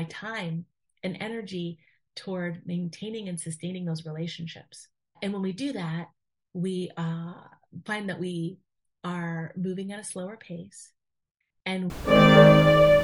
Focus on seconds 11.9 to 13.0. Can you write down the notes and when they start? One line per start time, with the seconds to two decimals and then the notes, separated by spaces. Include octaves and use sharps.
12.07 D#3 G#3 C4 D5
12.47 D5